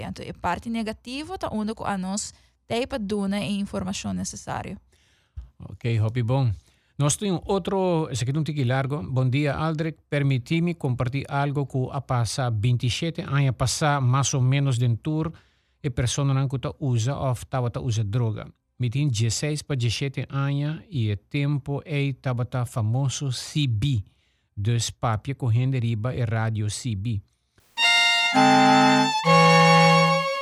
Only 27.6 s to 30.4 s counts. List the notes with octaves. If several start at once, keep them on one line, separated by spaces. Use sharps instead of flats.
F5 A#5
D3 G#3 C4 A5
E3 C#5 C#6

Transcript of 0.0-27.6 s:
Então, a parte negativa tá onde a nós tem para dar informação necessária. Ok, Hopi bom. Nós temos outro, esse aqui é um tique largo. Bom dia, Aldrich. Permiti-me compartilhar algo que a passar 27 anos, passar mais ou menos dentro tour e pessoa não usa ou estava usa droga. Me tem 16 para 17 anos e o tempo é estava famoso CB, dos papia correndo riba e rádio CB.